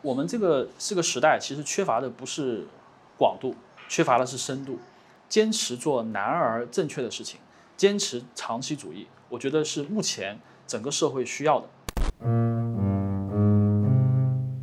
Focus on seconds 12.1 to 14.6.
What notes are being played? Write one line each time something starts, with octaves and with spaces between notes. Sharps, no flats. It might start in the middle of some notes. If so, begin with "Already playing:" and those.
A#2
G2
G#2
C3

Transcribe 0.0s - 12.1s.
我们这个这个时代其实缺乏的不是广度，缺乏的是深度，坚持做男儿正确的事情，坚持长期主义，我觉得是目前整个社会需要的。